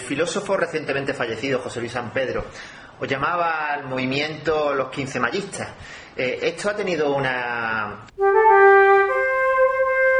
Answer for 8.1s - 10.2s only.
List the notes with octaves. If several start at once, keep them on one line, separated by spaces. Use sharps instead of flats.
G4
A4
G4
C5
C5
C5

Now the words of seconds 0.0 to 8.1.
filósofo recientemente fallecido, José Luis San Pedro, os llamaba al movimiento los 15 mayistas. Eh, esto ha tenido una